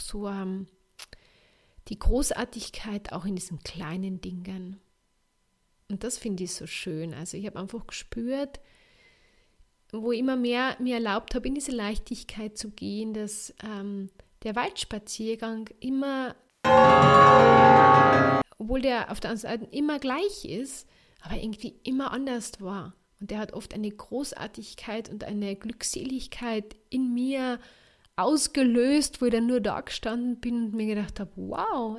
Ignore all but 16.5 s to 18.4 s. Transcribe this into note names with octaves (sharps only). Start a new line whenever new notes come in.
D#2 C5
C#5
C#3
C#5
C#3 C#5
C#5
D#2
C5
D#2 A#4
C4
D#2
C#4
D#2 D#4
C#3 C#4
C3 C#4